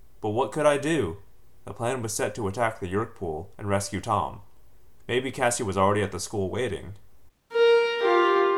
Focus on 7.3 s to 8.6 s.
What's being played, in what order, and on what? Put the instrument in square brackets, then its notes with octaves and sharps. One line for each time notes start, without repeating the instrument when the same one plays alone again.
[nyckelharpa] A#4
F4 G4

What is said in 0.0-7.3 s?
But what could I do? The plan was set to attack the Yeerk pool and rescue Tom. Maybe Cassie was already at the school waiting.